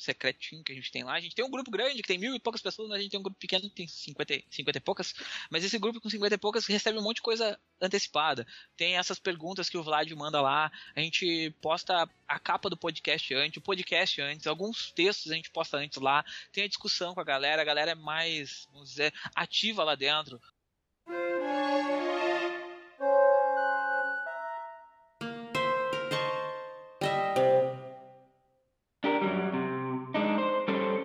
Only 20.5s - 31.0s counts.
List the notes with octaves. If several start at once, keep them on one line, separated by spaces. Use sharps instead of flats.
F4 C5
D4 C#5 G#5 C#6
F4 D#5
A5
C#4 C5 C#5
F#6
E5 A#5
A#3
C5 E5
A#4
C5 D#5 A5 C#6
G3 D#5 E5
C3
D4 G4 A#4
F#2 F#3 G3
C3
G#3 D4 D#4
C5
G3 C#4 A4 C5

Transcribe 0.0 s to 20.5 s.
secretinho que a gente tem lá. A gente tem um grupo grande que tem mil e poucas pessoas, mas a gente tem um grupo pequeno que tem 50, e- 50 e poucas. Mas esse grupo com 50 e poucas recebe um monte de coisa antecipada. Tem essas perguntas que o Vlad manda lá. A gente posta a capa do podcast antes, o podcast antes, alguns textos a gente posta antes lá. Tem a discussão com a galera, a galera é mais, vamos dizer, ativa lá dentro.